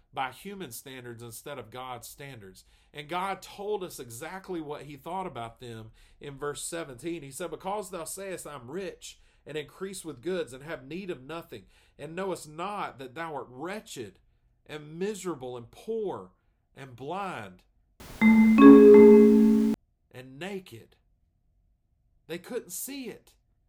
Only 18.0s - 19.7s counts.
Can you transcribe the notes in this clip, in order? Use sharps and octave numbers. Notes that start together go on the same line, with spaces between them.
A3
C#4 G#4
A3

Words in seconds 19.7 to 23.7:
and naked. They couldn't see it.